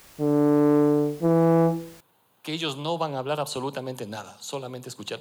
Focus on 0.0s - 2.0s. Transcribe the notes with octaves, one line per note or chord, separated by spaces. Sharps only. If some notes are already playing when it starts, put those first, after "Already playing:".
D3
E3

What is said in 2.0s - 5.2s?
que ellos no van a hablar absolutamente nada, solamente escuchar.